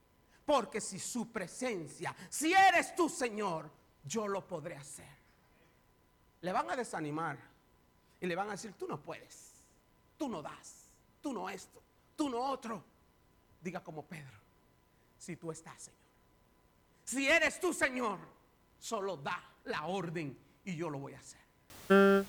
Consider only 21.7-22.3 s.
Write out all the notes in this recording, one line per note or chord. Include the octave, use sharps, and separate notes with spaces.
G3